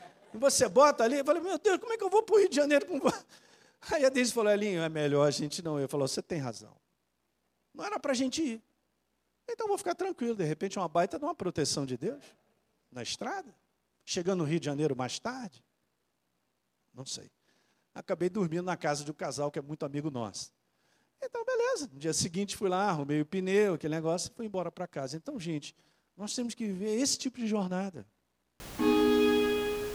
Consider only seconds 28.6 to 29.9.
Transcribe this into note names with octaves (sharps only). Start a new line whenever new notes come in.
B3 D#4 G#4